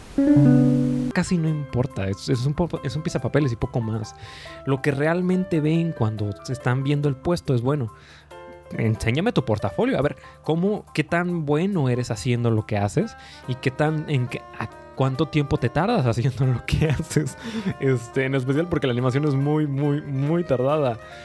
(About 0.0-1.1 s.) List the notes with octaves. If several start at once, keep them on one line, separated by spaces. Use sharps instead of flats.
C#4
D4
C#3
B3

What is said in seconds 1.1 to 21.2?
casi no importa. Es, es un, es un papeles y poco más. Lo que realmente ven cuando se están viendo el puesto es bueno. Enséñame tu portafolio, a ver cómo, qué tan bueno eres haciendo lo que haces y qué tan, en qué, cuánto tiempo te tardas haciendo lo que haces. Este, en especial porque la animación es muy, muy, muy tardada.